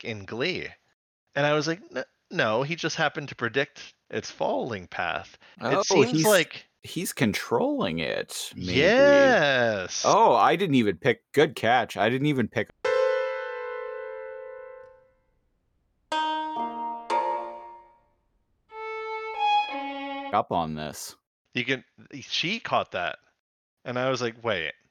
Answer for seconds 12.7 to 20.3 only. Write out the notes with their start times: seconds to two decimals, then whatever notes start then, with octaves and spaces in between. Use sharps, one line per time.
12.85 A4 B4 C5
16.12 D#4
16.56 A#3 F5
17.10 F3 A#4 C#5 D5
18.72 A4
19.37 G#5
19.72 C#4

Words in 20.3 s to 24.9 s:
up on this. You can she caught that. And I was like, "Wait.